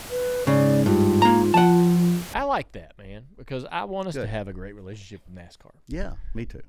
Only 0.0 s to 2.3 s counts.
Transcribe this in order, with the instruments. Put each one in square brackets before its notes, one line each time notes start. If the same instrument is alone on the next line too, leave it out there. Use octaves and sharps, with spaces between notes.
[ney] B4
[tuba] G#2 [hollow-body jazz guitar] C#3 [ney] D5
[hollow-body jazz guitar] G2 [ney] F4
[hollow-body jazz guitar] A#3 A#5
[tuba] F3 [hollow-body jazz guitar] F#5 A5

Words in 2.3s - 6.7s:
I like that, man, because I want us to have a great relationship with NASCAR. yeah, me too.